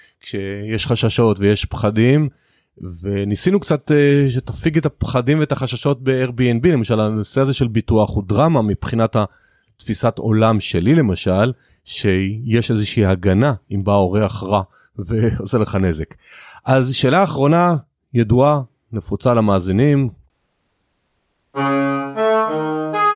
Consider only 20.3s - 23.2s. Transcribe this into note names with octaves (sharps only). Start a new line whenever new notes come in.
C#3
A3
D#3
G#4